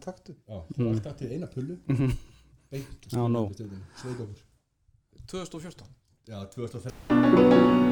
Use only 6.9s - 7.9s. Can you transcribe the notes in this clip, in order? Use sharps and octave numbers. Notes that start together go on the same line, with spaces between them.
B2 D4
C#4
F#3 B3
F#3 C#4